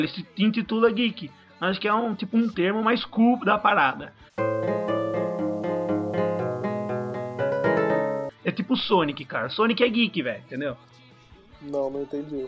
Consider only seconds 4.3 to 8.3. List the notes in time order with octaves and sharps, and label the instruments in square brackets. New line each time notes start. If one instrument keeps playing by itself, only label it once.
[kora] A2 C5
F3 G#3
A2 D5
F3 G#3
G#2
F3 G#3
G#2
F3 G#3
B2
G#3
B2
G#3
C#3 B4
B4
E3 G#3 A#4
A4
C#3 D#4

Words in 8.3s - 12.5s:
É tipo Sonic, cara. Sonic é geek, velho, entendeu? Não, não entendi isso.